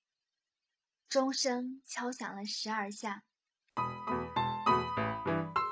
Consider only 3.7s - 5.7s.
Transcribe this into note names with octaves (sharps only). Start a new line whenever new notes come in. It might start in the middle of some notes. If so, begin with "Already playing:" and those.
E1 B5 D#6
E2 B2 A3 B5 D#6
E1 A5 C6
E2 B2 A3 B5 D#6
A1
G2 E3
C6 E6